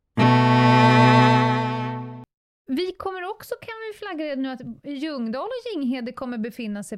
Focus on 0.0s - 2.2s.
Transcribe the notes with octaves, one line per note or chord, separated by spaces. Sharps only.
B2 A3